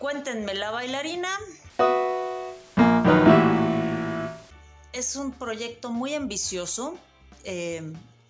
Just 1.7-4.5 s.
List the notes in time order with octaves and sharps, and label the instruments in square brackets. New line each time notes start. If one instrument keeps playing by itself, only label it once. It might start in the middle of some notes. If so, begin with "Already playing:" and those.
[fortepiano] F#4 B4 E5 D#6
A#1 A#3 G#5
A#1 D#3 F#3 D#4 B4 F6
A1 A#2 E3 F#4 G4 E5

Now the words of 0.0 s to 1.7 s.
cuéntenme, la bailarina